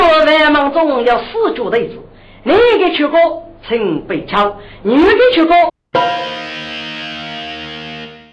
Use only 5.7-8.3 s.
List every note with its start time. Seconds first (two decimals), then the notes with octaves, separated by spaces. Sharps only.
5.95 A#3 D#4 C5 F5 B5